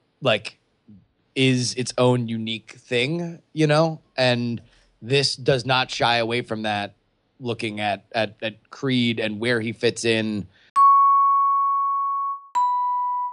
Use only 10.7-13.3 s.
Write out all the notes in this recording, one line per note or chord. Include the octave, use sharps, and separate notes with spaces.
C#6
B5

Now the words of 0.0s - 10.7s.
like is its own unique thing, you know, and this does not shy away from that. Looking at at, at Creed and where he fits in,